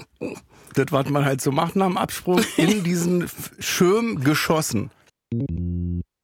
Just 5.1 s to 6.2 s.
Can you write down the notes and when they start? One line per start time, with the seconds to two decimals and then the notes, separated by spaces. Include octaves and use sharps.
5.32 A#2
5.40 C#3
5.49 E2
5.58 F2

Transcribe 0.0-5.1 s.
das was man halt so macht nach dem Absprung, in diesen Schirm geschossen.